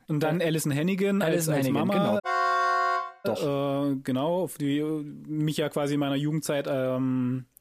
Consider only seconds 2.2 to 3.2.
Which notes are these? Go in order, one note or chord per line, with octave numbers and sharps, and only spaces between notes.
F#4 C5 F5 F#5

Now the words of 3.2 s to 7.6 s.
genau, doch. Äh, genau, die mich ja quasi in meiner Jugendzeit ähm,